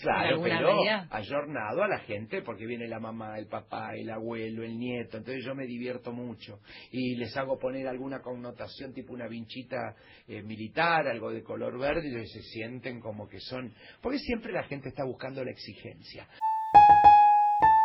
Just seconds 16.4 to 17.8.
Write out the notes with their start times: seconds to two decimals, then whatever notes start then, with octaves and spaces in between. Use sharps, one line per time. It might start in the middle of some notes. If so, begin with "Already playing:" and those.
Already playing: A5
16.75 G#5
16.89 G#5
17.04 G#5
17.62 A5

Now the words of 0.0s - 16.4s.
Claro, alguna pero medida? ayornado a la gente, porque viene la mamá, el papá, el abuelo, el nieto, entonces yo me divierto mucho y les hago poner alguna connotación tipo una vinchita eh, militar, algo de color verde, y se sienten como que son, porque siempre la gente está buscando la exigencia.